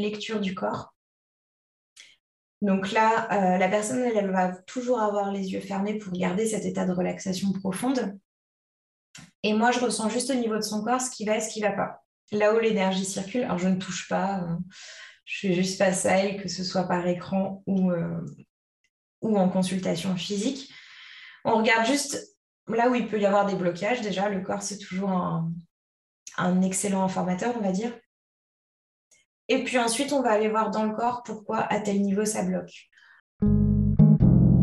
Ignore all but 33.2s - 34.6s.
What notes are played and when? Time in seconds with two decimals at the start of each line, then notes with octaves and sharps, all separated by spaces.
33.42 G1 G#3
33.99 D#3 G#3 A3
34.20 F1 C2 F2 G#2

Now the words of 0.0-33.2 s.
lecture du corps. Donc là, euh, la personne, elle, va toujours avoir les yeux fermés pour garder cet état de relaxation profonde. Et moi, je ressens juste au niveau de son corps ce qui va et ce qui ne va pas. Là où l'énergie circule, alors je ne touche pas, euh, je fais juste face à elle, que ce soit par écran ou, euh, ou en consultation physique. On regarde juste là où il peut y avoir des blocages. Déjà, le corps, c'est toujours un excellent informateur, on va dire. Et puis ensuite, on va aller voir dans le corps pourquoi à tel niveau ça bloque.